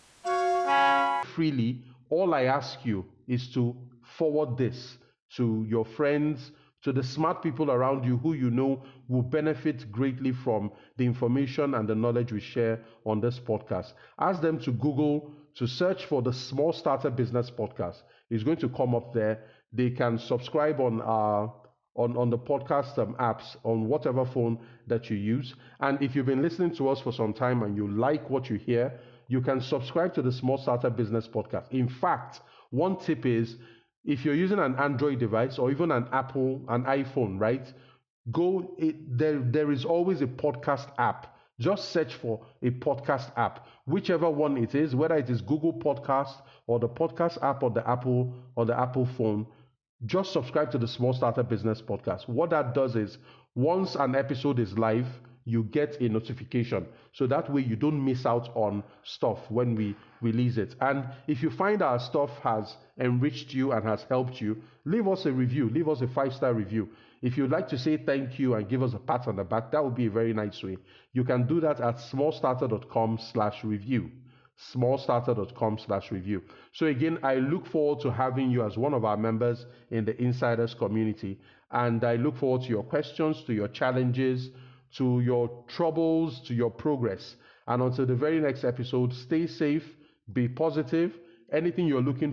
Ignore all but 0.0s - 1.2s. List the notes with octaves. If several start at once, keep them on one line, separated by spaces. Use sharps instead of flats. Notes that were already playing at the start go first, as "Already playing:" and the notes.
F#4 C#5 F5
C#4 G#5 B5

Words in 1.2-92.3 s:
freely, all I ask you is to forward this to your friends, to the smart people around you who you know will benefit greatly from the information and the knowledge we share on this podcast. Ask them to Google, to search for the Small Starter Business Podcast. It's going to come up there. They can subscribe on our on, on the podcast um, apps on whatever phone that you use. And if you've been listening to us for some time and you like what you hear, you can subscribe to the Small Starter Business Podcast. In fact, one tip is if you're using an Android device or even an Apple, an iPhone, right? Go, it, there, there is always a podcast app. Just search for a podcast app, whichever one it is, whether it is Google Podcast or the podcast app or the Apple or the Apple phone just subscribe to the Small Starter Business Podcast. What that does is once an episode is live, you get a notification. So that way you don't miss out on stuff when we release it. And if you find our stuff has enriched you and has helped you, leave us a review, leave us a five star review. If you'd like to say thank you and give us a pat on the back, that would be a very nice way. You can do that at smallstarter.com slash review smallstarter.com slash review. So again, I look forward to having you as one of our members in the insiders community. And I look forward to your questions, to your challenges, to your troubles, to your progress. And until the very next episode, stay safe, be positive. Anything you're looking